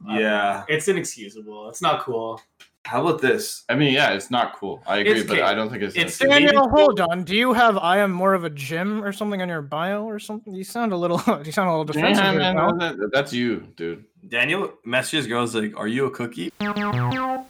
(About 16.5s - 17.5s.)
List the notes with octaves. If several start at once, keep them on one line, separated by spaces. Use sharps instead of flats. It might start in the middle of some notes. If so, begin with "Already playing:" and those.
G#3
G#3
B2
C4